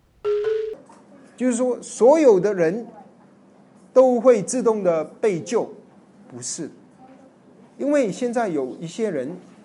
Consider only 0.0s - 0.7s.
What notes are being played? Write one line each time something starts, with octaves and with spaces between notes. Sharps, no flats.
G#4
A4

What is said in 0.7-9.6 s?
就是说，所有的人都会自动的被救？不是，因为现在有一些人